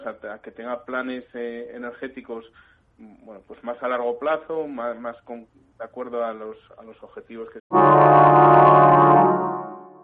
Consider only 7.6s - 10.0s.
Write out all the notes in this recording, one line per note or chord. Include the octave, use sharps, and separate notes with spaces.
D3 F#3 G#3 D#4 F4 F#4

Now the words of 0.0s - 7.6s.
a, que tenga planes eh, energéticos mm, bueno pues más a largo plazo más más con, de acuerdo a los a los objetivos que